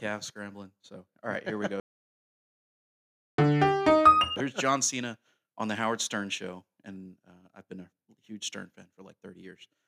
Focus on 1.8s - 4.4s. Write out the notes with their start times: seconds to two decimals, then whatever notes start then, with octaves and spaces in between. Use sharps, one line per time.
3.38 D3
3.61 G4
3.86 D#4
4.05 D#6
4.21 F7